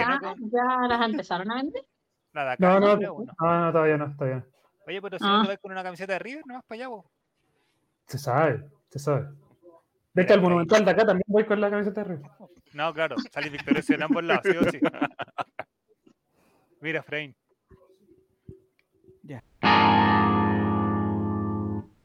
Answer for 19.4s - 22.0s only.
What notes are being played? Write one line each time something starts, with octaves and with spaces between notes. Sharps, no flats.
F2 G#2 D4 G#4 A#4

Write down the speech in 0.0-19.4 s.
acá ya las empezaron a vender. Nada, acá No, no, no, ¿no? no, todavía no, todavía no. Oye, pero si Ah. no te vas con una camiseta de River, no vas para allá, vos. Se sabe, se sabe. De hecho, al Monumental de acá también voy con la camiseta de River. No, claro, salís victorioso en ambos lados, sí o sí. Mira, Frame. Ya.